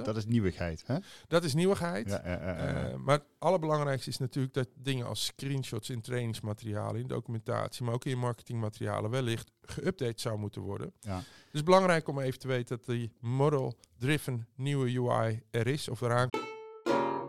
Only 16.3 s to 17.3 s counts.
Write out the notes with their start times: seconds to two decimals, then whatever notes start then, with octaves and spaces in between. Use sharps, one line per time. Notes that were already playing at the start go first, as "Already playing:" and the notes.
16.34 A4
16.86 G2 C#3 A#3 F4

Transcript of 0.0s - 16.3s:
dat is nieuwigheid. Hè? dat is nieuwigheid. Ja, ja. Eh, maar het allerbelangrijkste is natuurlijk dat dingen als screenshots in trainingsmaterialen, in documentatie, maar ook in marketingmaterialen wellicht geüpdate zou moeten worden. Ja. Dus belangrijk om even te weten dat die model-driven nieuwe UI er is of eraan